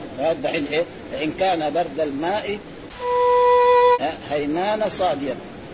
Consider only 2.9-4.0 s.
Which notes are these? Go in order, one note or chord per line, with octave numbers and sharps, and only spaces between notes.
B4